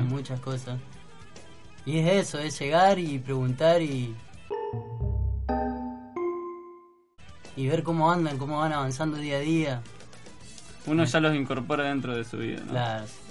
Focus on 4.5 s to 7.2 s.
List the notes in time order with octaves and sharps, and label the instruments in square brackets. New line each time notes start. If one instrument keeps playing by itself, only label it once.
[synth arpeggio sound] G#4 A#4 A5
A#2
C2 G2
B3 G#4 D#5 G5 A5
F4 C6